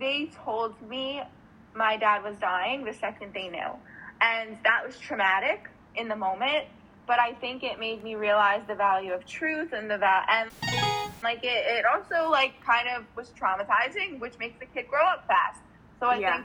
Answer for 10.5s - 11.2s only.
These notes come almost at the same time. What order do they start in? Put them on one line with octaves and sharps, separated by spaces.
A#5 F#5 B4 G#5 G#4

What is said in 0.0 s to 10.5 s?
they told me my dad was dying the second they knew, and that was traumatic in the moment. But I think it made me realize the value of truth and the val- and